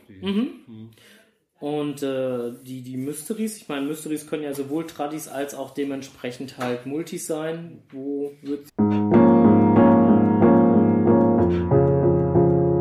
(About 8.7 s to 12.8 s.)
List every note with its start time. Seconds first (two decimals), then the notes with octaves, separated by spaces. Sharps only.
8.79 G#2
9.11 F3 A#3 C#4
9.44 G#2
9.76 F3 A#3 C#4
10.08 G#2
10.41 F3 A#3 C#4
10.74 G#2
11.05 F3 A#3 C#4
11.38 F2
11.71 C#3 F3
12.03 F2
12.35 C#3 F3